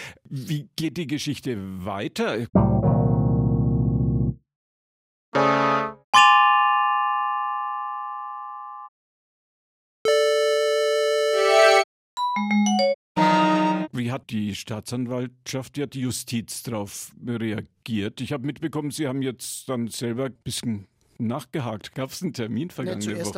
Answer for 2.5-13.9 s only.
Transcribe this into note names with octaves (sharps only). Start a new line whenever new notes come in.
C2 A2 F#3 G3
C2 A#2 D#3 F#3
C#3 A3 C#4 G#4 C5 D5 D#6
G#5 C6 D6 A6 D#7 F7
A4 D5
G4 E5 C#7
B5
G#3
G#3
F#5
C#5
E2 D#3 F3 F#3 D#4 A#5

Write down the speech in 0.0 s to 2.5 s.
Wie geht die Geschichte weiter?